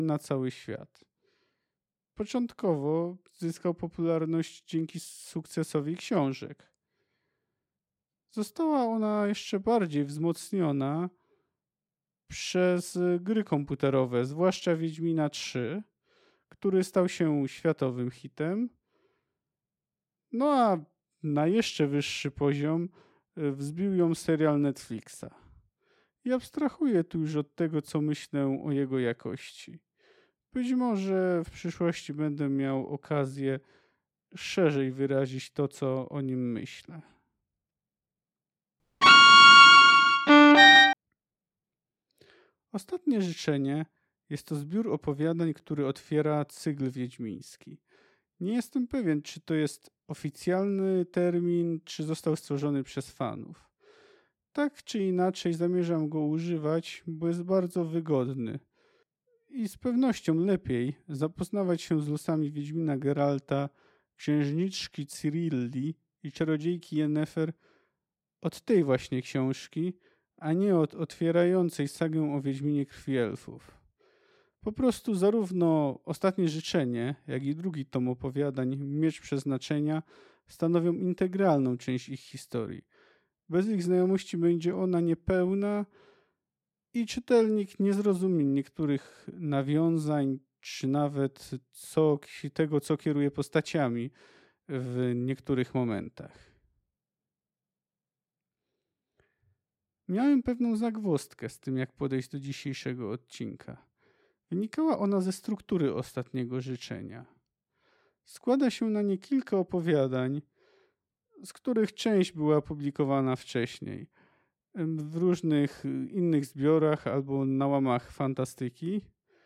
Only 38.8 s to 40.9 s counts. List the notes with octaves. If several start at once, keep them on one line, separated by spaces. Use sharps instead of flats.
C#6 F6
D4
G5 A#6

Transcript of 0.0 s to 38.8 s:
na cały świat. Początkowo zyskał popularność dzięki sukcesowi książek. Została ona jeszcze bardziej wzmocniona przez gry komputerowe, zwłaszcza Wiedźmina 3, który stał się światowym hitem. No a na jeszcze wyższy poziom e, wzbił ją serial Netflixa. I abstrahuję tu już od tego, co myślę o jego jakości. Być może w przyszłości będę miał okazję szerzej wyrazić to, co o nim myślę.